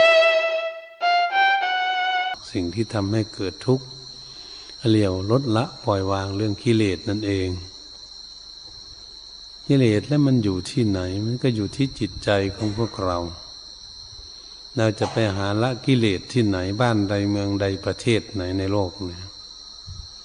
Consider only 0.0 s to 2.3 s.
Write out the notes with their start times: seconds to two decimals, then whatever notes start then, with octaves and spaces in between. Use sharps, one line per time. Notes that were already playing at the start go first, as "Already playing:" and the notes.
Already playing: E5
1.02 F5
1.33 G5
1.63 F#5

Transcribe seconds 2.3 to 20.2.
สิ่งที่ทำให้เกิดทุกข์เลียวลดละปล่อยวางเรื่องกิเลสนั่นเองกิเลสแล้วมันอยู่ที่ไหน มันก็อยู่ที่จิตใจของพวกเราเราจะไปหาละกิเลสที่ไหนบ้านใดเมืองใดประเทศไหนในโลกเนี่ย